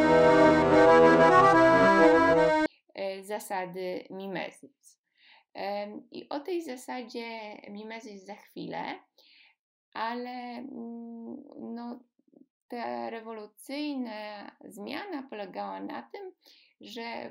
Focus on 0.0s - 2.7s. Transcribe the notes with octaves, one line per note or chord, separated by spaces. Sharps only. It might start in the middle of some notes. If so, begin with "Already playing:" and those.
Already playing: E2 D#4
E3
C3
E2
C3
E3 D#4
E2 E4
C3 E4
E3 E4
C3 F#4
G4
C3 E4
F#2
G3
E3
D#4
F#2 E4
E3
D#4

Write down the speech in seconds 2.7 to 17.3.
E, zasady mimezis. I o tej zasadzie mimezis za chwilę, ale mm, no, ta rewolucyjna zmiana polegała na tym, że